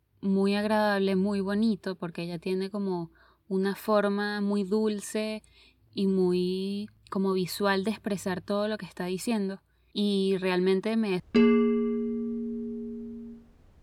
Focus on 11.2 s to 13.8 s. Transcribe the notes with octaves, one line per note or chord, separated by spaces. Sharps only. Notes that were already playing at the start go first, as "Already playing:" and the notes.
A#3 G#4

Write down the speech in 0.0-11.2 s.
muy agradable, muy bonito, porque ella tiene como una forma muy dulce y muy como visual de expresar todo lo que está diciendo y realmente me he